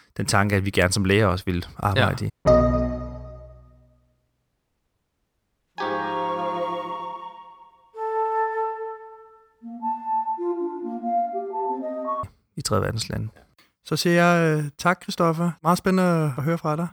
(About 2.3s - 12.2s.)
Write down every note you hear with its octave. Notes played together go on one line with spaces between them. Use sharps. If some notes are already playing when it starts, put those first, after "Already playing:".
B1 B2 D#5
G#2 F3 G4 G#5 A#5 C#6
A4
A#3
A5
F4
D4
A#3
F5
G4
A5
C4
D#5
C#6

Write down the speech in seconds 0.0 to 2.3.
den tanke, at vi gerne som læger også vil arbejde ja.